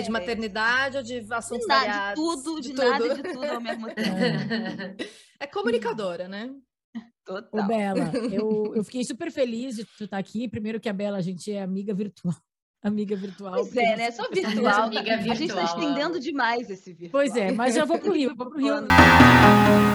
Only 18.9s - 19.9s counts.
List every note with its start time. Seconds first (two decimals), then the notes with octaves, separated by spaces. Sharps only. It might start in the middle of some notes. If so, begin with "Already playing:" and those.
Already playing: F2
18.98 E2
19.20 B2
19.43 G#3 G#5
19.65 G#3